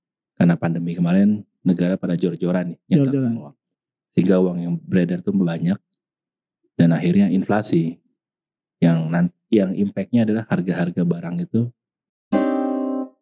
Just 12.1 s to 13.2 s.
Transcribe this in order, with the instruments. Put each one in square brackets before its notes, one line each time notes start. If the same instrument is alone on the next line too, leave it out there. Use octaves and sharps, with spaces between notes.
[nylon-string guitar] C4 D4 D#4 G4 C#5